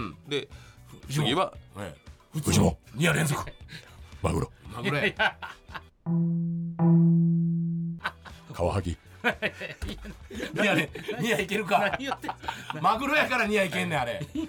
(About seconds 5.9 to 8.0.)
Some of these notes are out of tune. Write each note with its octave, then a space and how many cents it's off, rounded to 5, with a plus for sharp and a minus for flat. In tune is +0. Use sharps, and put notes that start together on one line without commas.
E3 +40
E3 +30